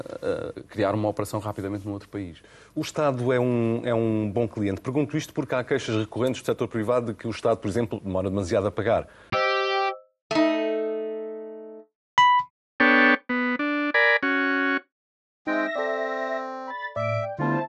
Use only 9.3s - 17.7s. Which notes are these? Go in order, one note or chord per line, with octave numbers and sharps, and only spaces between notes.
G4 C5 D#5 E6
A3 D#4
B5
B3 D4 A4 C#5 G5
B3
D4
A#4 D5 G#5 B5
C#4 F#4
G#3 C4 D#4 E5 G5 A#6
C4 A4 D5
B5 A6
A2 D5 E5 D7
G5
D3 G3 A3 B3 E4 F4 C5 A5